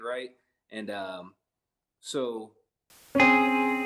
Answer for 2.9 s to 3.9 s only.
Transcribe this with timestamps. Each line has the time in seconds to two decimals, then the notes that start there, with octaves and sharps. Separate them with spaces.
3.15 C#4
3.19 C4 G#4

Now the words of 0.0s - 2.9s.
right? And um, so